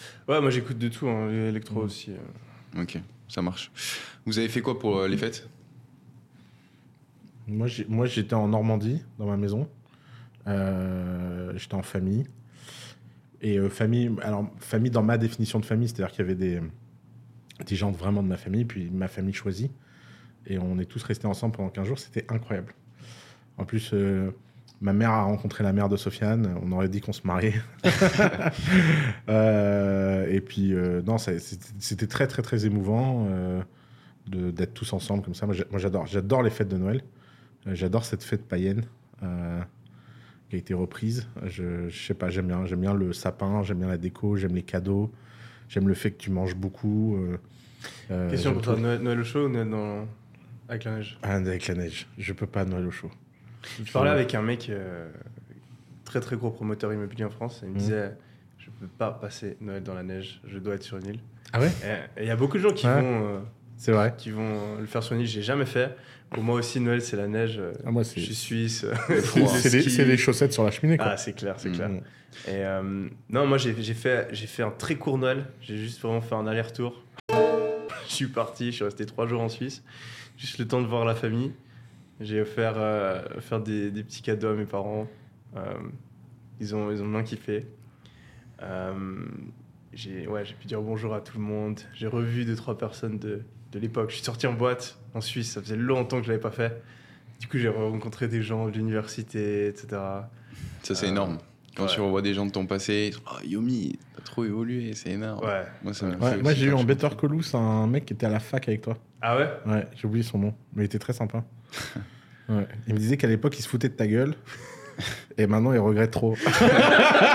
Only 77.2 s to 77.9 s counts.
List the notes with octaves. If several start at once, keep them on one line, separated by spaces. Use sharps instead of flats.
A#3 D#4 A4